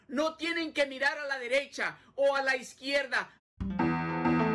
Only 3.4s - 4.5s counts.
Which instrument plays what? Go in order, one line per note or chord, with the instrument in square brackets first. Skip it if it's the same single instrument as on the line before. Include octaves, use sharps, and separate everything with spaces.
[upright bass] G3
F3
[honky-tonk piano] E2 [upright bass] E3
[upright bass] F3
[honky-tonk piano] E2
[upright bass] A3